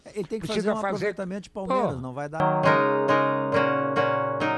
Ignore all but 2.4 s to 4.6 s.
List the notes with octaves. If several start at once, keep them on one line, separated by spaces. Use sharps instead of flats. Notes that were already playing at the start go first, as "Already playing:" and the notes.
Already playing: D#3 F#3 A#3
C#3 G#3 D#4 A#4
C#3 G#3 D#4 A#4
A#2 A#3 C#4 F#4
A#2 A#3 C#4 F#4
F#3 D#4 A#4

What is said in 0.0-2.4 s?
Ele tem que Precisa fazer um fazer- aproveitamento de Palmeiras, Pô, não vai dar.